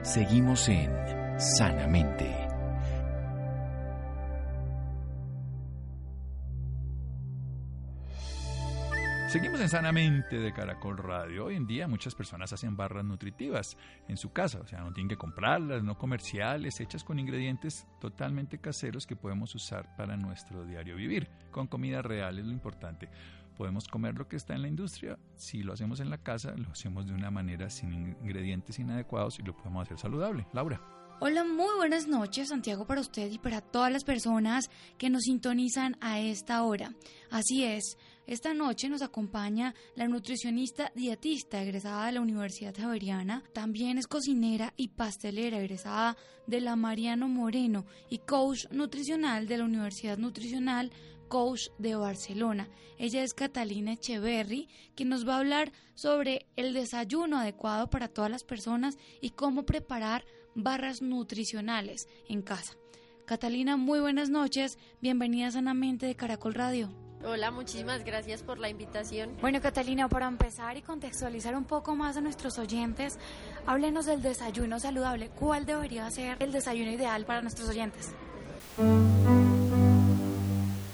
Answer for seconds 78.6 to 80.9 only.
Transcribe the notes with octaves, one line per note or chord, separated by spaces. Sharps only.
G2 A3
B3
G2 B3